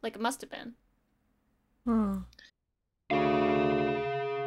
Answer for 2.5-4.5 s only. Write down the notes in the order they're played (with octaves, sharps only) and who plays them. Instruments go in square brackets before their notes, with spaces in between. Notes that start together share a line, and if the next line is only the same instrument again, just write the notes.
[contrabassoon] D2 [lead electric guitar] G#4 F5